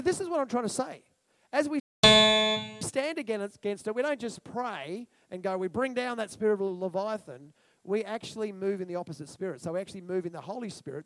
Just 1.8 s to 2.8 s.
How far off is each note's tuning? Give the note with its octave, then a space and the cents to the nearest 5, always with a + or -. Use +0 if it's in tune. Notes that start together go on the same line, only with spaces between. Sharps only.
A3 -35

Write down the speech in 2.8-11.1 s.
stand against it, we don't just pray and go, we bring down that spirit of Leviathan. We actually move in the opposite spirit. So we actually move in the Holy Spirit